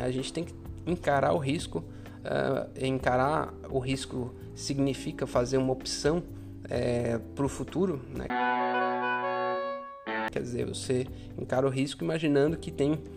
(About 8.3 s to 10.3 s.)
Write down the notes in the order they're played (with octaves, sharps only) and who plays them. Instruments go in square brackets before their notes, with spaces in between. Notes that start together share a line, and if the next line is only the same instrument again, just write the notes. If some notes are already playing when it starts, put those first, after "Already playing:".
Already playing: [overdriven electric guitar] B2
[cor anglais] B4
C#5
B4
C#5
B4
C#5
[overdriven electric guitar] A2 [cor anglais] A4